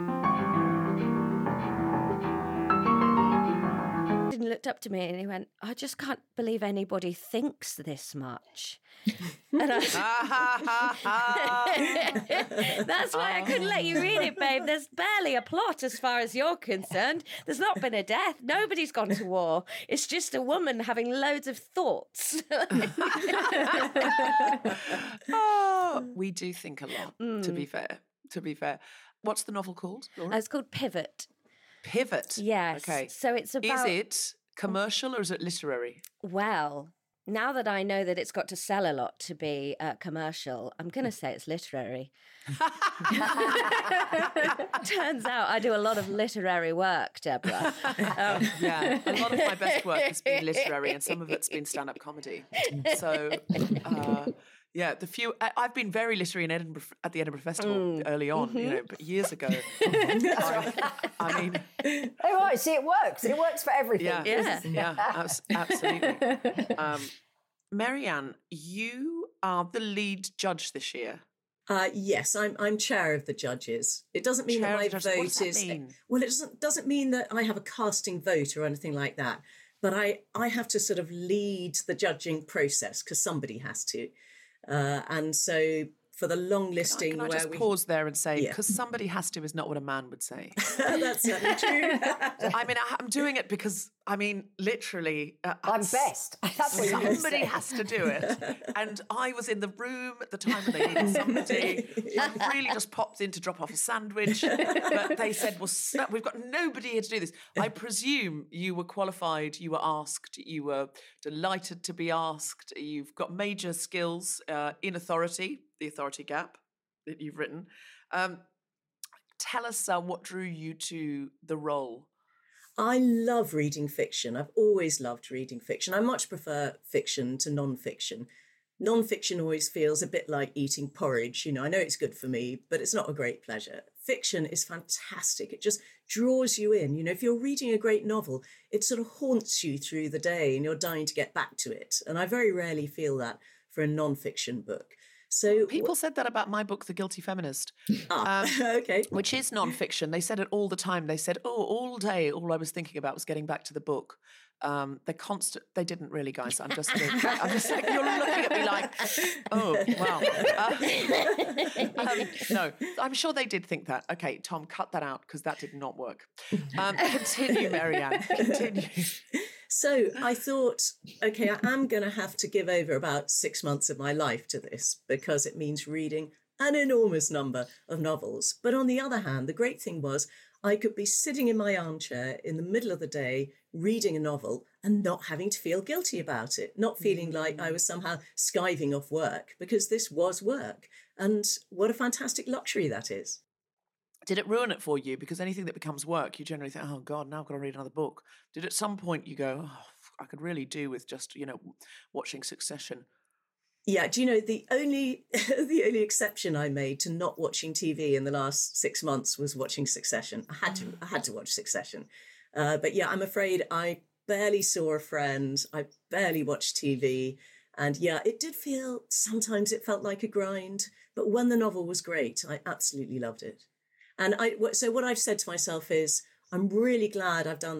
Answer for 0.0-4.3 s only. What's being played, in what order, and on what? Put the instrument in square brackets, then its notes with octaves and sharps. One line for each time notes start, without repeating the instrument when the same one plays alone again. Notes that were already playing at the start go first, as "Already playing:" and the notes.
Already playing: [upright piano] F3
C4
G#1 C#6
G2
E3
E3
G2
A#3
G2
G2
F1
E2
E3
F1
G3
E2
E3
E3
G2 E6
A#3 C#6
A#3 C6
G2 A#5
G2 G#5
F3
G#1
G#1
E3
G#3